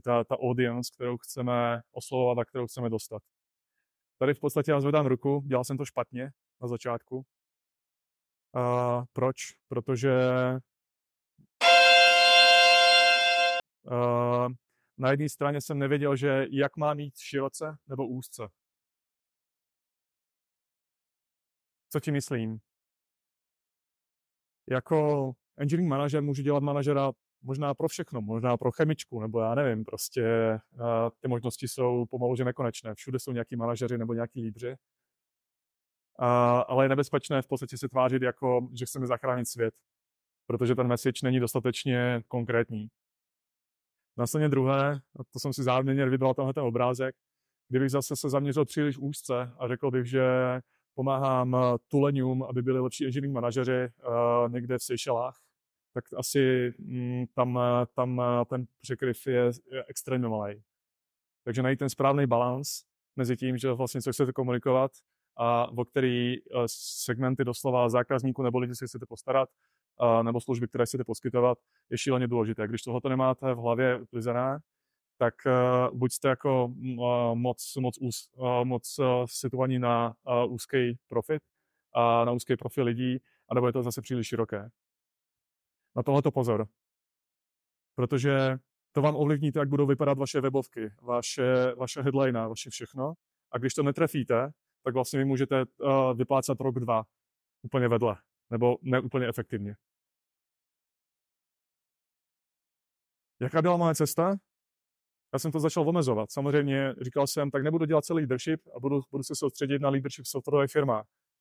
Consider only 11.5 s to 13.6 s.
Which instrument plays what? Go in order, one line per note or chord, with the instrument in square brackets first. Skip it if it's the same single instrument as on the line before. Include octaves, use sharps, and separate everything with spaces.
[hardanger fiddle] C5 F5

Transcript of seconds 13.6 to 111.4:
na jedné straně jsem nevěděl, že jak má mít široce nebo úzce. Co ti myslím? Jako engineering manažer můžu dělat manažera možná pro všechno, možná pro chemičku, nebo já nevím, prostě uh, ty možnosti jsou pomalu že nekonečné. Všude jsou nějaký manažeři nebo nějaký lídři. Uh, ale je nebezpečné v podstatě se tvářit jako, že chceme zachránit svět, protože ten message není dostatečně konkrétní. Následně druhé, to jsem si záměrně vybral tenhle ten obrázek, kdybych zase se zaměřil příliš úzce a řekl bych, že pomáhám tuleňům, aby byli lepší engineering manažeři uh, někde v Seychelách, tak asi mm, tam, tam ten překryv je, je extrémně malý. Takže najít ten správný balans mezi tím, že vlastně co chcete komunikovat a o který segmenty doslova zákazníků nebo lidi se chcete postarat, nebo služby, které chcete poskytovat, je šíleně důležité. Když tohle nemáte v hlavě uklizené, tak uh, buď jste jako uh, moc, moc, uh, moc uh, situovaní na uh, úzký profit, a na úzký profil lidí, anebo je to zase příliš široké. Na tohle to pozor. Protože to vám ovlivní jak budou vypadat vaše webovky, vaše, vaše headline, vaše všechno. A když to netrefíte, tak vlastně vy můžete uh, vyplácat rok, dva úplně vedle, nebo ne úplně efektivně. Jaká byla moje cesta? Já jsem to začal omezovat. Samozřejmě říkal jsem, tak nebudu dělat celý leadership a budu, budu se soustředit na leadership softwarové firmách.